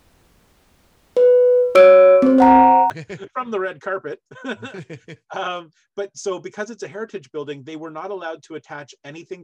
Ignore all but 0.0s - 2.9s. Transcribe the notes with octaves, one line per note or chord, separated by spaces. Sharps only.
B4
F#4 C#5 E6 D7
C4 C5
C5 F#5 A#5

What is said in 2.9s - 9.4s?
from the red carpet. um, but so because it's a heritage building, they were not allowed to attach anything